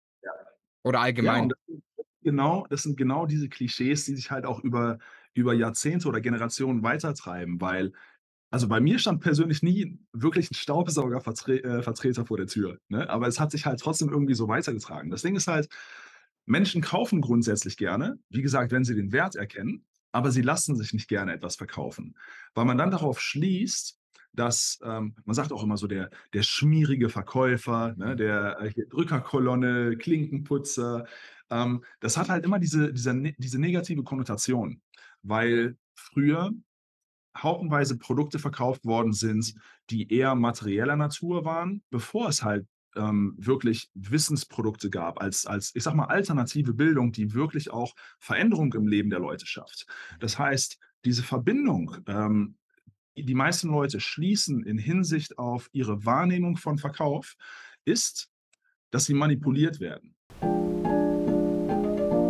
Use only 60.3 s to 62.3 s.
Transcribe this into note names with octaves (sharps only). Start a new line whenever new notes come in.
F3 G#3 D4 G5
F3 G#3 D4 G#5
F3 G#3 D4
F3 G#3 D4 G5
D#5
D5
F3 A#3 D4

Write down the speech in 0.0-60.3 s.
Ja. Oder allgemein. Ja, genau, das sind genau diese Klischees, die sich halt auch über, über Jahrzehnte oder Generationen weitertreiben, weil also bei mir stand persönlich nie wirklich ein Staubsaugervertreter äh, vor der Tür. Ne? Aber es hat sich halt trotzdem irgendwie so weitergetragen. Das Ding ist halt, Menschen kaufen grundsätzlich gerne, wie gesagt, wenn sie den Wert erkennen, aber sie lassen sich nicht gerne etwas verkaufen. Weil man dann darauf schließt, dass ähm, man sagt auch immer so der der schmierige Verkäufer, ne, der äh, Drückerkolonne, Klinkenputzer, ähm, das hat halt immer diese diese ne, diese negative Konnotation, weil früher haufenweise Produkte verkauft worden sind, die eher materieller Natur waren, bevor es halt ähm, wirklich Wissensprodukte gab, als, als, ich sag mal, alternative Bildung, die wirklich auch Veränderung im Leben der Leute schafft. Das heißt, diese Verbindung, ähm, die meisten Leute schließen in Hinsicht auf ihre Wahrnehmung von Verkauf, ist, dass sie manipuliert werden.